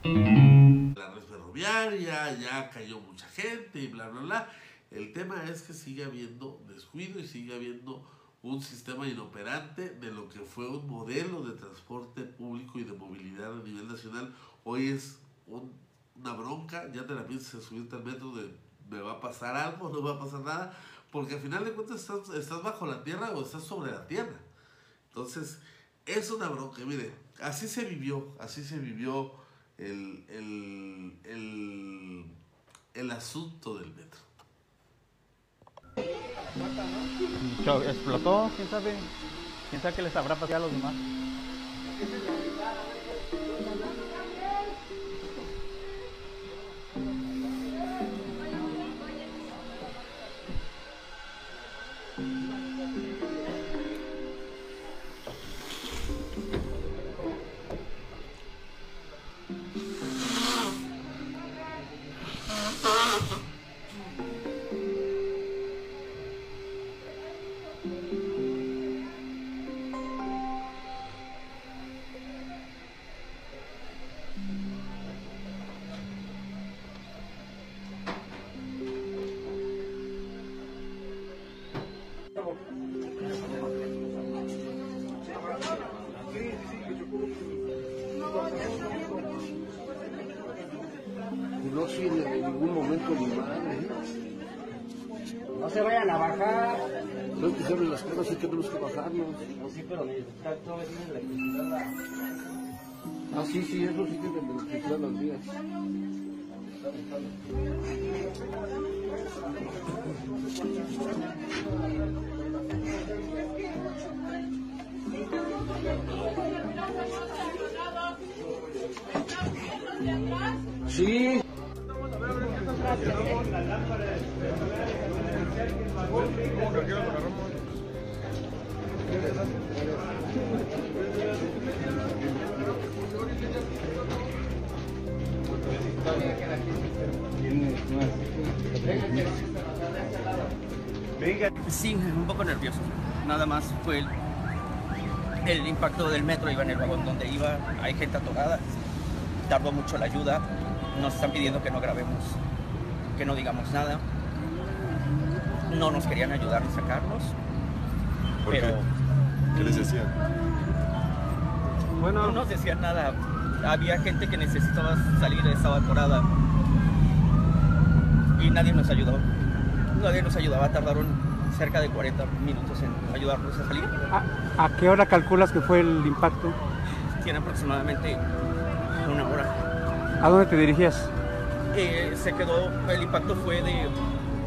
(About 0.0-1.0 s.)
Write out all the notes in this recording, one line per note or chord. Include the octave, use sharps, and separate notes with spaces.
E3
G#2
A2
C#3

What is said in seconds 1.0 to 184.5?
la red ferroviaria, ya cayó mucha gente y bla, bla, bla. El tema es que sigue habiendo descuido y sigue habiendo un sistema inoperante de lo que fue un modelo de transporte público y de movilidad a nivel nacional. Hoy es una bronca, ya te la piensas subirte al metro de me va a pasar algo, no va a pasar nada, porque al final de cuentas estás, estás bajo la tierra o estás sobre la tierra. Entonces, es una bronca, mire, así se vivió, así se vivió el, el, el, el asunto del metro. Explotó, quién sabe. Quién sabe qué les habrá pasado a los demás. Sí, sí, eso sí tiene electricidad las vías. Sí. Sí, un poco nervioso. Nada más fue el, el impacto del metro, iba en el vagón donde iba, hay gente atorada, tardó mucho la ayuda, nos están pidiendo que no grabemos, que no digamos nada. No nos querían ayudar a sacarnos, ¿Por pero qué? ¿Qué les decían? no nos decían nada. Había gente que necesitaba salir, estaba atorada y nadie nos ayudó. Nadie nos ayudaba, tardaron cerca de 40 minutos en ayudarnos a salir. ¿A, a qué hora calculas que fue el impacto? Tiene aproximadamente una hora. ¿A dónde te dirigías? Eh, se quedó, el impacto fue de,